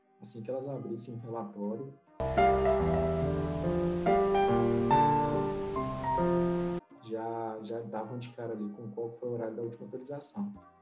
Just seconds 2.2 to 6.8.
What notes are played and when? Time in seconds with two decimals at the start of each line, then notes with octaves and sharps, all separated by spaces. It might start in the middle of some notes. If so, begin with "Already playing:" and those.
Already playing: C2
2.37 G3 F5
2.65 E5
2.79 E2
2.94 E5
3.22 D3
3.64 F3
4.06 G3 F5
4.35 G5
4.48 A#2
4.91 D3 A5
5.33 G3
5.76 C3 C6
6.03 A#5
6.18 F3